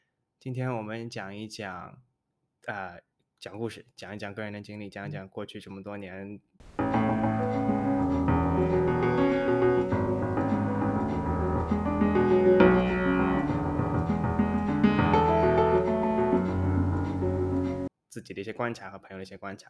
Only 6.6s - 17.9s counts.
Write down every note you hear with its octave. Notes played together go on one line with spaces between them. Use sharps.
A1
A2
A2
A2
B3
C#3
G#3
C#3
E1
E1
E2
E1
F#3
B2
B2
B2
C#4
C#4
B2
B2
F#3
G#1
F#3
G#1
A1
G#2
B3
A1
D2
E1
E1
F#3
E2
G#3
D4
G#3
B2
F#3
F#3
B1
F#3
F#3
C#3
C#2
D3
E2
E1
E2
E2
G#3
E2
G#3
G#3
D3
G#3
E2
A4
E4
B2
A4
F#3
A3
A3
B2
F#2
F#1
D3
F#2
F#1
F#1
F#3
F#3
C#3
C#3